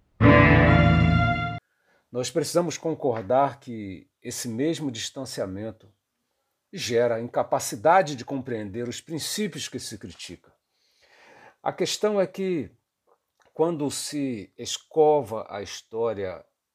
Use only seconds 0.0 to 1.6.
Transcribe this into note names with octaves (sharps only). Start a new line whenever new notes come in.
A1 E2 A#2 D3 E3
F5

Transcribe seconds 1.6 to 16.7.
nós precisamos concordar que esse mesmo distanciamento gera incapacidade de compreender os princípios que se critica. A questão é que, quando se escova a história